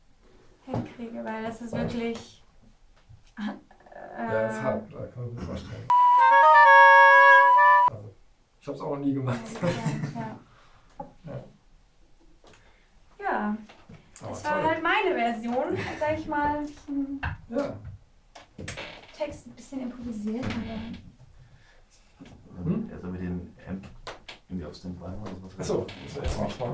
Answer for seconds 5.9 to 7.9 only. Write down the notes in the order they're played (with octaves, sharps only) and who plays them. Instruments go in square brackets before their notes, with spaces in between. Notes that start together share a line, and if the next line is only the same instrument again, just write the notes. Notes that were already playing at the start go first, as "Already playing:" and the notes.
Already playing: [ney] B5
[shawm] C5 [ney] A#5
[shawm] C#5
D#5
D5
C#5
[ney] B5
[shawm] D5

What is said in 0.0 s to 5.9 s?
hinkriege, weil das ist wirklich. Äh, Ja, ist hart, da kann man sich vorstellen.